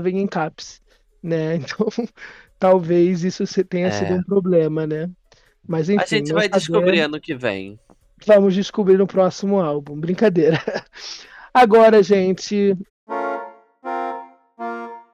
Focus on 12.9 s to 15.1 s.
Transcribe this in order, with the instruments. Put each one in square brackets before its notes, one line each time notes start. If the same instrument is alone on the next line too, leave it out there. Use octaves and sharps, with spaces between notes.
[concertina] A3 C#4 F4 A#4
C4 F4 A#4
A#3 F4 A#4